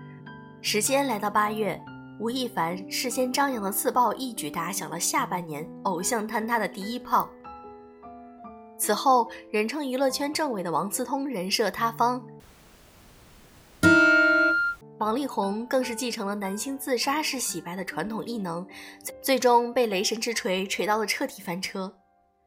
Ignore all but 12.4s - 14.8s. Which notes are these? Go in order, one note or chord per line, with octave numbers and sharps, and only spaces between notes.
D#4 E4 F6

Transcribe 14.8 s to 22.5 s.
王力宏更是继承了男星自杀式洗白的传统异能，最终被雷神之锤锤到了彻底翻车。